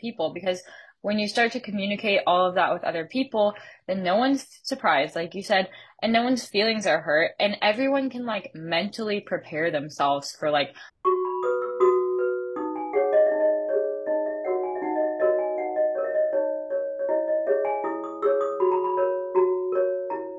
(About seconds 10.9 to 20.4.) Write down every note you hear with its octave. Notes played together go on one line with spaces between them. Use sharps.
F#4 C#6
B5
B4 D#6
E6
F#4 D#6
B4
D#4 D#6
G#5
G#4 C#5 F#5
D#5
E5
D#4
D#5
G#4 C#5
D#4 D#5
E5
F#4 A#4 C#5 F#5
G#5
E5
D#4 F#5
D#5
E5
F#4 A#4 C#5 D#5
G#5
D#4 F#5
D#5
A#4 C#5
E5
D#5
D#4 C#5
A#4 C#5
C#5
E4 D#5
D#5
G#4 C#5 E5
G#5
E4 D#6
D#6
G#4 C#5 E6
D#6
F#4 B5
A#5
B5
A#4 C#5
F#4 A#5
A#4 C#5
E4 A#5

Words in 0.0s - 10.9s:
people because when you start to communicate all of that with other people, then no one's surprised, like you said, and no one's feelings are hurt, and everyone can like mentally prepare themselves for like